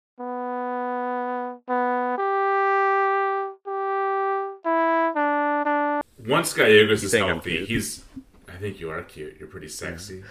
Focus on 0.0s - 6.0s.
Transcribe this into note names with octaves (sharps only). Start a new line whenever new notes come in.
B3
B3
G4
G4
E4
D4
D4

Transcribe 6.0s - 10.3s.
once Gallegos is think healthy, he's. I think you are cute. You're pretty sexy.